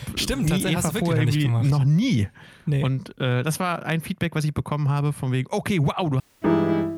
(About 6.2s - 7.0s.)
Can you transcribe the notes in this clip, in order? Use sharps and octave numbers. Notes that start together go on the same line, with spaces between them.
G2 E3 G#3 D#4 E4